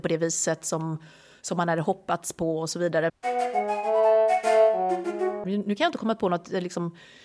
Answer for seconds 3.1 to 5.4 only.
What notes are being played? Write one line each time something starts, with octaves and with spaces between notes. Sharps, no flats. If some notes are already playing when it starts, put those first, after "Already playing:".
B3 F#5
F5
G#3 F#5
G#5
A3 G#5
B5
A5
F#5
A3 F5
F#3
F4
G#3 F4
F#4